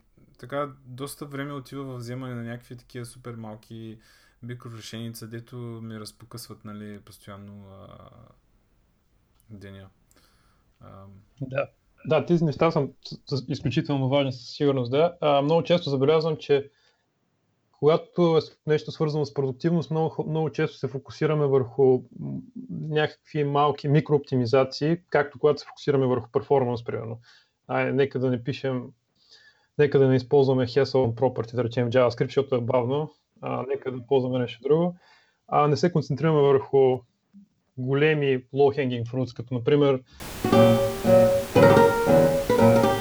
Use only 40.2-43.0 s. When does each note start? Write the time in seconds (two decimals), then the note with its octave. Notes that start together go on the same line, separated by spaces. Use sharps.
40.44 F#4
40.52 A#2 F#3 G4
41.04 A#2 F#3
41.55 E2 D3 F#3 B4
41.62 A#4
41.70 G4
41.77 A#4
42.06 E2 D3 F#3
42.50 B4
42.58 A#2 F#3 A#4
42.76 A#4
42.83 G4